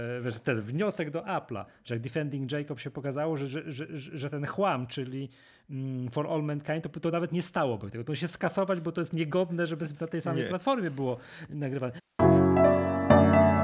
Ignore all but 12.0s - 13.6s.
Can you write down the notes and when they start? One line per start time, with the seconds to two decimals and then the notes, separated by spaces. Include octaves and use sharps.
12.19 F#2 C#3 F#3 E4
12.57 E5
12.64 D5
13.10 F#2 D3 A3 D5
13.33 E5